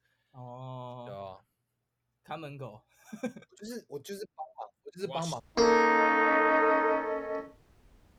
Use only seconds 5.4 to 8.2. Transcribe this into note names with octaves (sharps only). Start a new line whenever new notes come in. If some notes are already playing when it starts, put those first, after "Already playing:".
A#3 C#4 D#4 A4 D#5